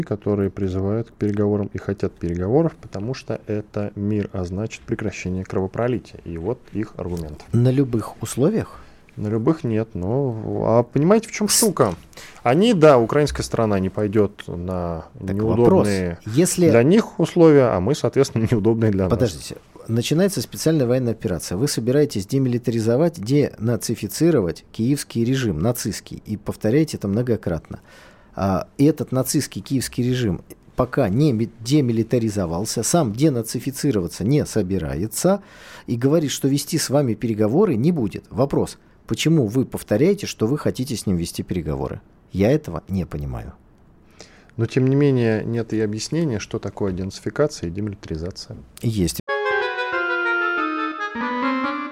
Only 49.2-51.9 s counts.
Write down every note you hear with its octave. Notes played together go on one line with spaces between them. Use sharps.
G#4 C#5
C5
G4
F#4 B4
B4
F4 C5
B4
A#4
A4
D#4 A4
A4
G#4
A#3
B3 D4
C4 C#4
C#4 D4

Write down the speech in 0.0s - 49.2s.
которые призывают к переговорам и хотят переговоров, потому что это мир, а значит прекращение кровопролития. И вот их аргумент. На любых условиях? На любых нет. Но а понимаете, в чем штука? Они, да, украинская сторона не пойдет на так неудобные вопрос. Если... для них условия, а мы, соответственно, неудобные для Подождите. нас. Подождите. Начинается специальная военная операция. Вы собираетесь демилитаризовать, денацифицировать киевский режим, нацистский, и повторяете это многократно. А этот нацистский киевский режим пока не демилитаризовался, сам денацифицироваться не собирается и говорит, что вести с вами переговоры не будет. Вопрос, Почему вы повторяете, что вы хотите с ним вести переговоры? Я этого не понимаю. Но, тем не менее, нет и объяснения, что такое денацификация и демилитаризация. Есть